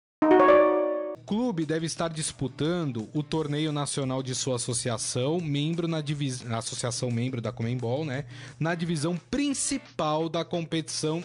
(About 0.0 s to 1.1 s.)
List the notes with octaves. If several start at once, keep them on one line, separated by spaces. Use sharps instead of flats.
D#4
F#4
C#5
D5